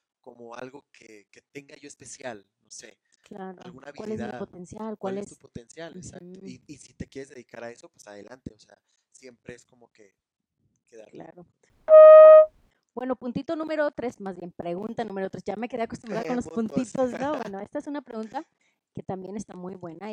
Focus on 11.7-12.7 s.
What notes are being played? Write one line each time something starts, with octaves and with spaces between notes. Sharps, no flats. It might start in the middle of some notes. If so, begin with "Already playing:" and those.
D#5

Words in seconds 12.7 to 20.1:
Bueno, puntito número tres, más bien pregunta número tres. Ya me quedé acostumbrada con los puntitos, ¿no? Bueno, esta es una pregunta que también está muy buena